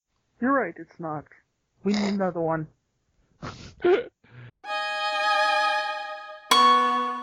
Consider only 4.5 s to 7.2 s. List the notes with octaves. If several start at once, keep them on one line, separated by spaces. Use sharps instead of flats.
D#5 G#5
B3 C#6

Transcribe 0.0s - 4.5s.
You're right, it's not. We need another one.